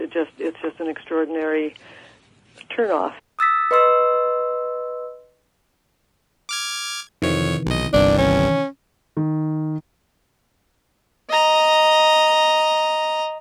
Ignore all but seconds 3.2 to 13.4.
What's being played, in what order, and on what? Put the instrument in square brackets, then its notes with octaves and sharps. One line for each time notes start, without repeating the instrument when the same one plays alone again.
[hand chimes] D#6 E6 A6 B6
B4 D#5 C6 E6
[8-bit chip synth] D6 F6 G#6
[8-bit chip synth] F2 C#5 [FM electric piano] C3 D#3 E3
[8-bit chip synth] B1 D#5
[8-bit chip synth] G1 C2 G2 [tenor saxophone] D4
[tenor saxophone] C#4
[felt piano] D#3
[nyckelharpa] D#5 A#5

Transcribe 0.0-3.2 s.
It just, it's just an extraordinary turnoff.